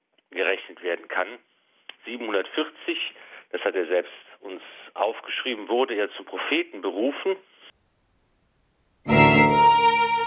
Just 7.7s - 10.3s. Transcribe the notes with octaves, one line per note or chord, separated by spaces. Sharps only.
A1 D2 A#4 E5 C7
A#4